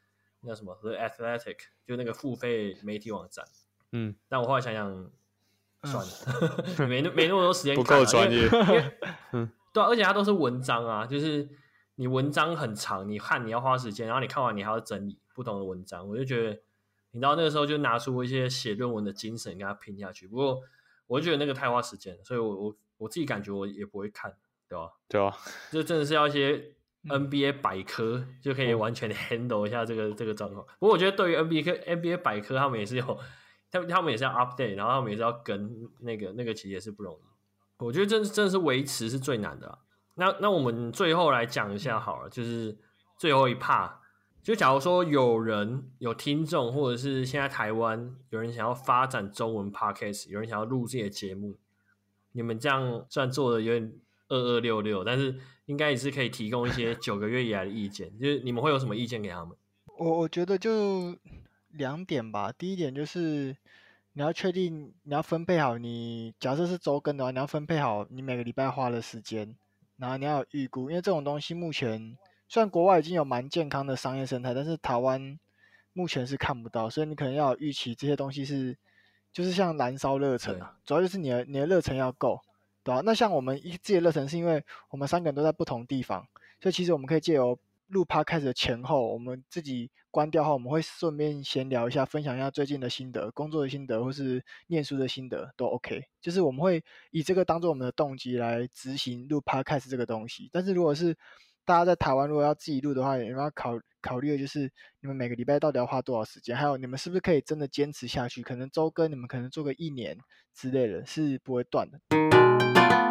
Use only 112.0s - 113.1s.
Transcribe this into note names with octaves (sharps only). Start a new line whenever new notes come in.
D#3
B2 G#3 D5
G5
A3 B3 F4 D5
B3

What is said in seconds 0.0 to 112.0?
那什么 The Athletic，就那个付费媒体网站。嗯，但我后来想想，算了， 嗯、没没那么多时间，不够专业。对、啊，而且它都是文章啊，就是你文章很长，你看你要花时间，然后你看完你还要整理。不同的文章，我就觉得，你到那个时候就拿出一些写论文的精神，跟他拼下去。不过，我就觉得那个太花时间了，所以我我我自己感觉我也不会看，对吧？对啊，这真的是要一些 NBA 百科、嗯、就可以完全 handle 一下这个、嗯、这个状况。不过，我觉得对于 NBA NBA 百科，他们也是有，他们他们也是要 update，然后他们也是要跟那个那个，其实也是不容易。我觉得真真的是维持是最难的、那那我们最后来讲一下好了，就是 最后一 part。就假如说有人有听众，或者是现在台湾有人想要发展中文 podcast，有人想要录这些节目，你们这样算做的有点二二六六，但是应该也是可以提供一些九个月以来的意见。就是你们会有什么意见给他们？我我觉得就两点吧。第一点就是你要确定你要分配好你，假设是周更的话，你要分配好你每个礼拜花的时间，然后你要有预估，因为这种东西目前。虽然国外已经有蛮健康的商业生态，但是台湾目前是看不到，所以你可能要预期这些东西是，就是像燃烧热忱啊，主要就是你的你的热忱要够，对吧？那像我们一自己的热忱，是因为我们三个人都在不同地方，所以其实我们可以借由录 p 开始的前后，我们自己关掉后，我们会顺便闲聊一下，分享一下最近的心得、工作的心得或是念书的心得都 OK。就是我们会以这个当做我们的动机来执行录 Podcast 这个东西，但是如果是 大家在台湾如果要自己录的话，你们要考考虑的就是你们每个礼拜到底要花多少时间，还有你们是不是可以真的坚持下去？可能周更你们可能做个一年之类的，是不会断的。